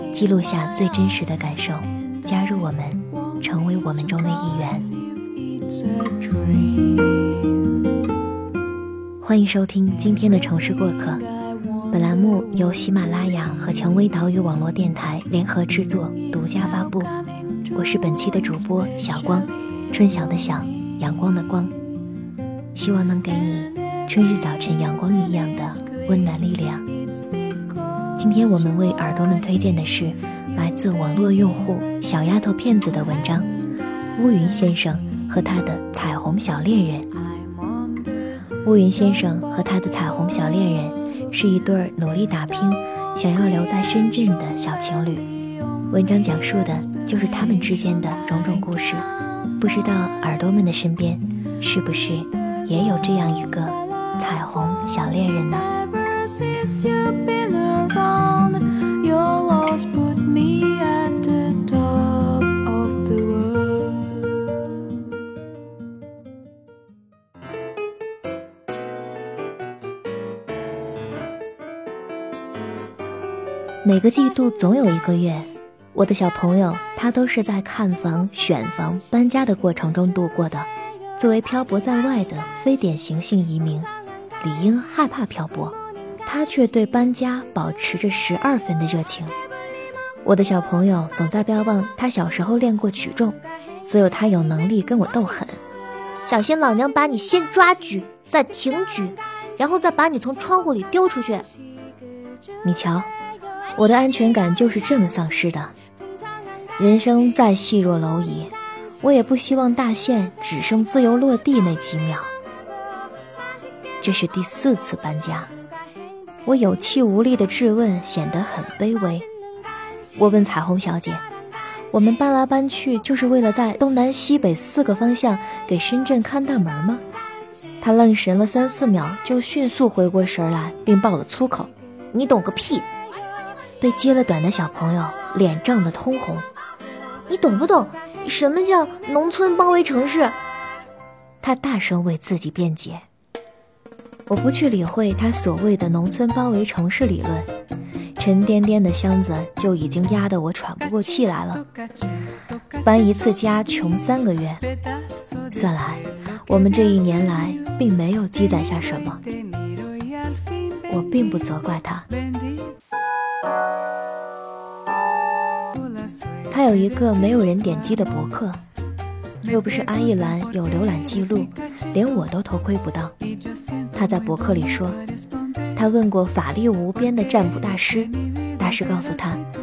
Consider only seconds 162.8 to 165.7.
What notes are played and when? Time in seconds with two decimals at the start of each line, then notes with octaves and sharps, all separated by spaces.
162.92 B4 G#5
163.43 F#3 D4 D#5
164.87 G3 G#4 D5 A5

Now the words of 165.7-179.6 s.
他有一个没有人点击的博客，又不是安逸兰有浏览记录，连我都头盔不到。他在博客里说，他问过法力无边的占卜大师，大师告诉他，